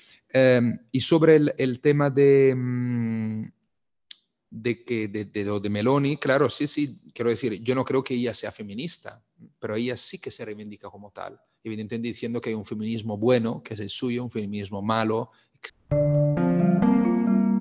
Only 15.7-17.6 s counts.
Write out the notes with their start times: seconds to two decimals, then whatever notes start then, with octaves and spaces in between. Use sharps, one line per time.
15.91 D3 D5
16.14 D5
16.37 F3 C4
16.60 G3
16.82 A#3 C4
17.05 F4
17.27 G3